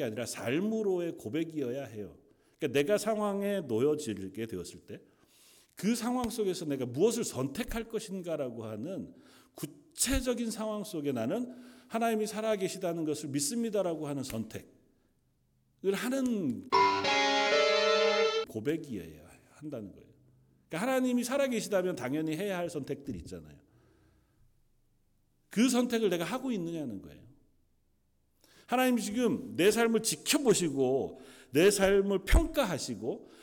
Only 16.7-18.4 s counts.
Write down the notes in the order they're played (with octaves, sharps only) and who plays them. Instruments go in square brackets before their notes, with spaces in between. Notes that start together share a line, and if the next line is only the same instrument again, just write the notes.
[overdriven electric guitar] G2 [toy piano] G4 B5
[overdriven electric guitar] G#3 [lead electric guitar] C#5 G#5
[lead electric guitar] A4 [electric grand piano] D5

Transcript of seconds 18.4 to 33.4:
고백이어야 한다는 거예요. 그러니까 하나님이 살아계시다면 당연히 해야 할 선택들이 있잖아요. 그 선택을 내가 하고 있느냐는 거예요. 하나님 지금 내 삶을 지켜보시고 내 삶을 평가하시고